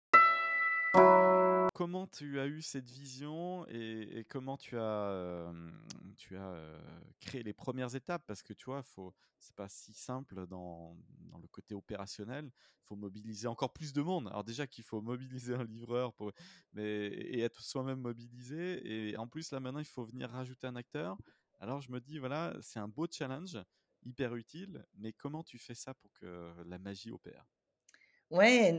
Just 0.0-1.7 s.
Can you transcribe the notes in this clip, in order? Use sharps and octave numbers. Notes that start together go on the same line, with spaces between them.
E5
F#3 E4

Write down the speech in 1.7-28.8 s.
comment tu as eu cette vision et, comment tu as, tu as créé les premières étapes? Parce que tu vois, c'est pas si simple dans, dans le côté opérationnel. Il faut mobiliser encore plus de monde. Alors déjà qu'il faut mobiliser un livreur mais, et être soi-même mobilisé. Et en plus, là maintenant, il faut venir rajouter un acteur. Alors je me dis, voilà, c'est un beau challenge, hyper utile. Mais comment tu fais ça pour que la magie opère? Ouais,